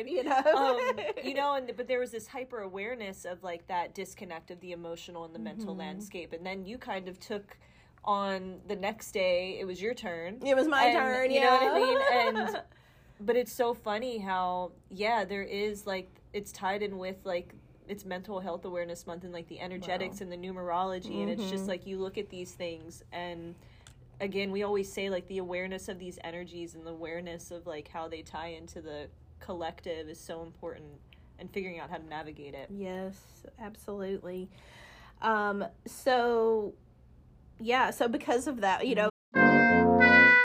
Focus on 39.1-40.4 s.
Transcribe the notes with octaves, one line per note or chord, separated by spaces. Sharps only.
G1 A#3 C5
F2
B4